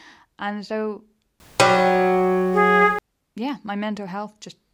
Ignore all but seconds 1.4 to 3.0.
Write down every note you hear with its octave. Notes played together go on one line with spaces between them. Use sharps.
F#3 G3
G#4